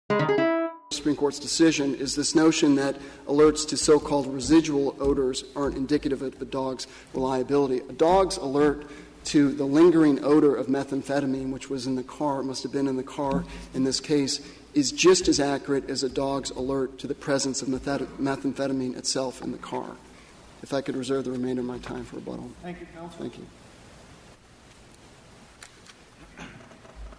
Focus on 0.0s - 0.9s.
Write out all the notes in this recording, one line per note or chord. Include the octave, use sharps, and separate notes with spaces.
G#3
D#3
G#4
E4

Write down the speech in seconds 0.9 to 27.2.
Supreme Court's decision is this notion that alerts to so-called residual odors aren't indicative of the dog's reliability. A dog's alert to the lingering odor of methamphetamine, which was in the car, must have been in the car in this case, is just as accurate as a dog's alert to the presence of methamphetamine itself in the car. If I could reserve the remainder of my time for rebuttal. Thank you, counsel. Thank you.